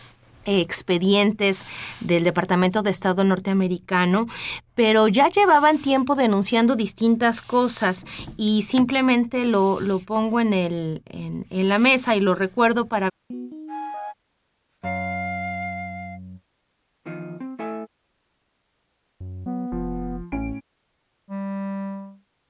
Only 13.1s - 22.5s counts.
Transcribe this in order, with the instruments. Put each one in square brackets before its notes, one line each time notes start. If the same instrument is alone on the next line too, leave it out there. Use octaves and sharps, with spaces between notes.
[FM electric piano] B3 F#4
D#4
[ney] G#5
[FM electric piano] D#5 F#5
[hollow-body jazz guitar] F#2 [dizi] F5
[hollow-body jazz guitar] E2 D#3 F3 D#4
C4
A3 E4 A4 E5 G#5
[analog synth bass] F#2
[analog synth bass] F#3 [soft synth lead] B3
[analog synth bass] F1 [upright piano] F3
[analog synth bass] A1 [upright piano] A2 C#4 D7
[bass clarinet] G3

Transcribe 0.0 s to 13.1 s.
expedientes del Departamento de Estado norteamericano, pero ya llevaban tiempo denunciando distintas cosas y simplemente lo, lo pongo en, el, en, en, la mesa y lo recuerdo para